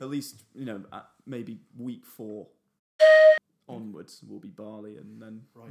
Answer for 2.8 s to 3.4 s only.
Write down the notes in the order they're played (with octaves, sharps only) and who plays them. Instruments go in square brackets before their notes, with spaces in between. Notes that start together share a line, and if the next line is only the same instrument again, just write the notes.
[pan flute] D#5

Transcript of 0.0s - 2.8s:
at least you know maybe week four